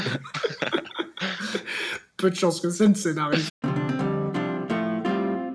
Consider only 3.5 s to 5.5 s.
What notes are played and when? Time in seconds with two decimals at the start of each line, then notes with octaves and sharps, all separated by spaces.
3.64 D2 C3 F3 C4
3.76 D4
3.89 C4
3.99 F2 D3 G3
4.34 C2 C3 F3 D4
4.70 A2 F3 A3
5.05 A2 G3 C4 F4